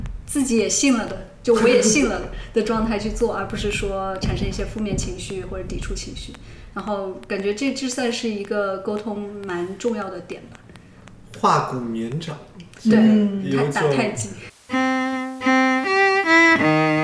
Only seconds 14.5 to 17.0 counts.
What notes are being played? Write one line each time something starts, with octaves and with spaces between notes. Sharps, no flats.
C4
C4
G4
E4
D#3